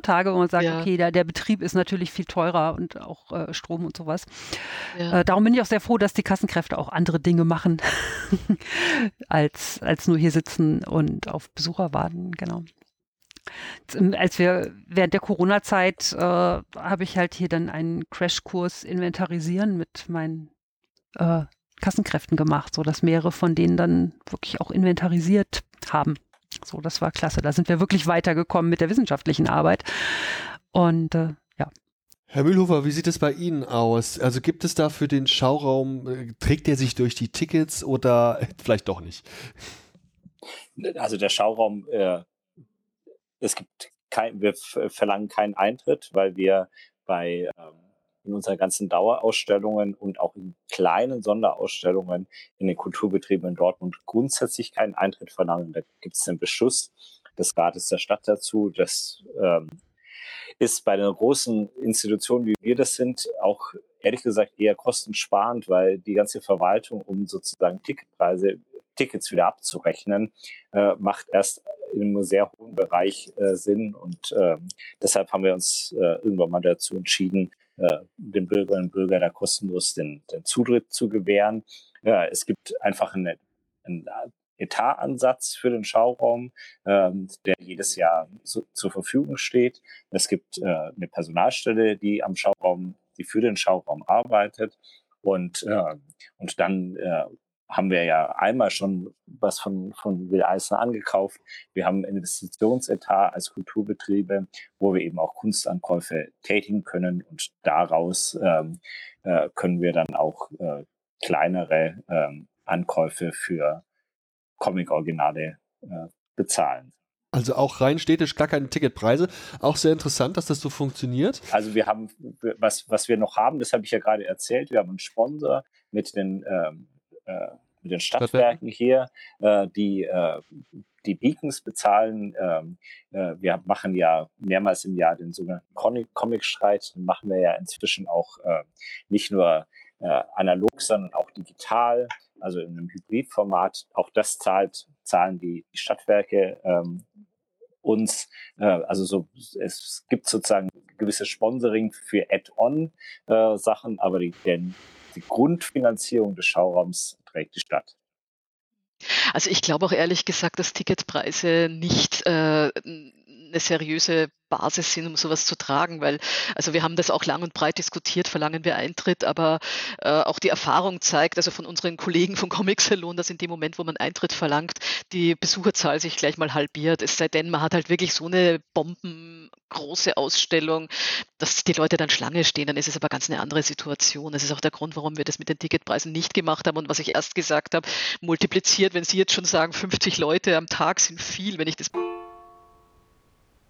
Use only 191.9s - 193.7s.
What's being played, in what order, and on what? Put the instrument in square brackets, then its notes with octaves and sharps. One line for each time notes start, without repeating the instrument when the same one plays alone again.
[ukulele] F4 A4 [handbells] B5 C#6